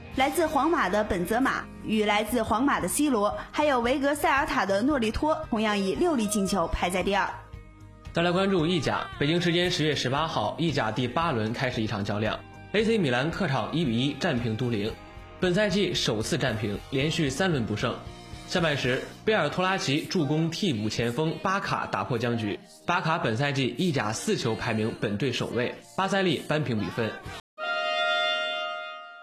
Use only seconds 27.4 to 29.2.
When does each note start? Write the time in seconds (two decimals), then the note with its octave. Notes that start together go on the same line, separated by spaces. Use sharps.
27.60 D#5 F5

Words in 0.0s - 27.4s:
来自皇马的本泽马与来自皇马的 C 罗，还有维格塞尔塔的诺利托同样以六粒进球排在第二。再来关注意甲，北京时间十月十八号，意甲第八轮开始一场较量，AC 米兰客场一比一战平都灵，本赛季首次战平，连续三轮不胜。下半时，贝尔托拉奇助攻替补前锋巴卡打破僵局，巴卡本赛季意甲四球排名本队首位，巴塞利扳平比分。